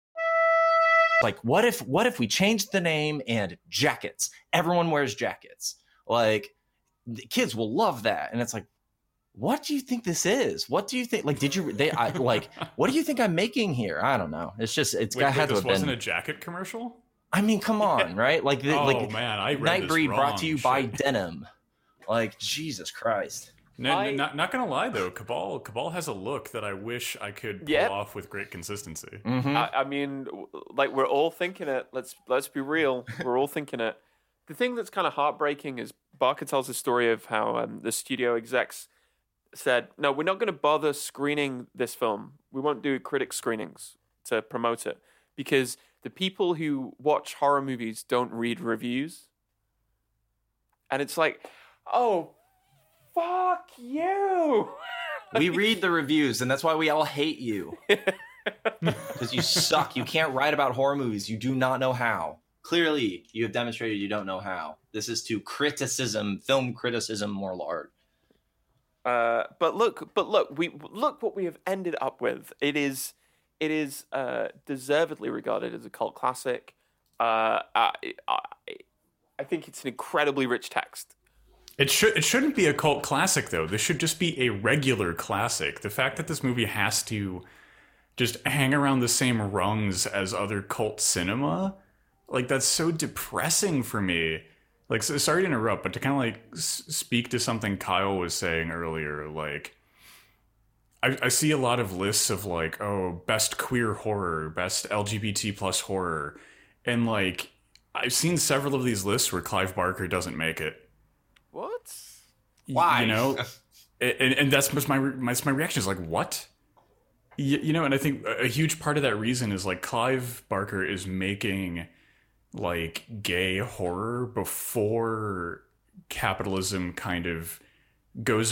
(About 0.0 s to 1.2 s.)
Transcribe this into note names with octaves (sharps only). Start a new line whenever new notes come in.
E5